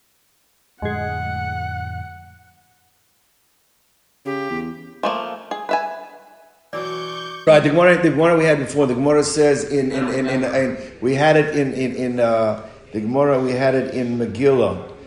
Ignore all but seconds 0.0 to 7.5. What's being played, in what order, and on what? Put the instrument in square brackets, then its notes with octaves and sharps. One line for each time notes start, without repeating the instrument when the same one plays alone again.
[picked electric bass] F2 A2 D3 [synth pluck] G#3 G#4 [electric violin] F#5
[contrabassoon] C#3 [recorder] G4
[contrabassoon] E2
[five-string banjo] F3 A3 A#3
G#4
B4 E5 G#5
[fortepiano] B2 E3 F#3 [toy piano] D5 [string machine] C#6 G6 [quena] D6